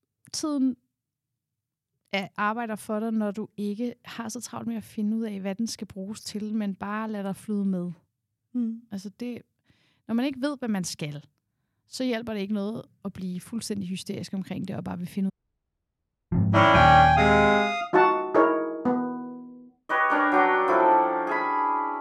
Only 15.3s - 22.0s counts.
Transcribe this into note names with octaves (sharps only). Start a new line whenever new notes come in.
G#2 C3 F3
D#3 C#4 D4 E4
D#2 A#2 F#3 G5 G#5
C3 G#3 F5 D#6
D#4 F4 F#4 F#5 A5
D#4 E4 G#4 A#4 C#5
B3
G4 B4 C#5 D#5
C#4 D4 A#4
F#3 G5 A#5
F3 E4 A4
G#4 E5 B5